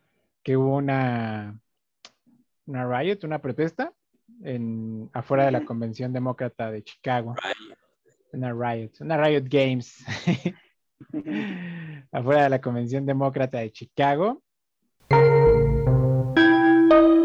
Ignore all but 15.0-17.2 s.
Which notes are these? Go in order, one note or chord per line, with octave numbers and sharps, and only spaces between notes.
C#3 A#4 C7
A1
C3
E4 G5 G#6
D#5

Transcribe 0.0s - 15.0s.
que hubo una, una riot, una protesta en, afuera de la. Convención Demócrata de Chicago. Una riot, una riot games. afuera de la Convención Demócrata de Chicago,